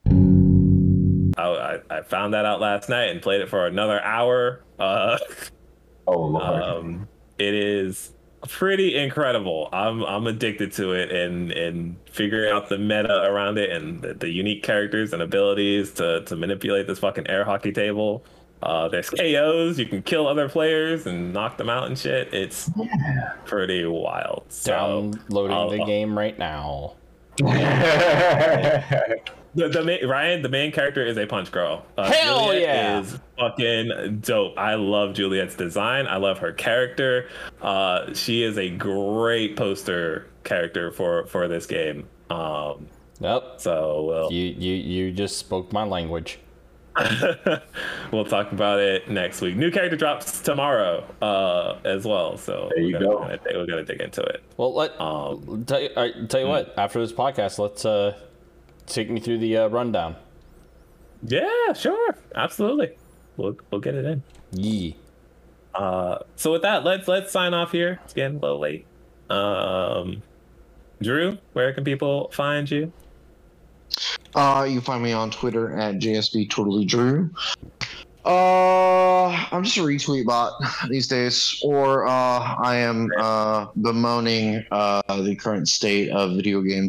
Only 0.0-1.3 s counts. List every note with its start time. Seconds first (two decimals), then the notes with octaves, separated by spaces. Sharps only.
0.06 G1 F#2